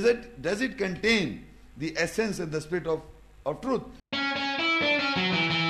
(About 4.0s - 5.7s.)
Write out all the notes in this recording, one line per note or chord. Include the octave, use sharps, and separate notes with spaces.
C#4
C#4
E4
D4
C#4
F#3
E3
E3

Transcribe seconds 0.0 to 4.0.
it, does it contain the essence and the spirit of, of truth,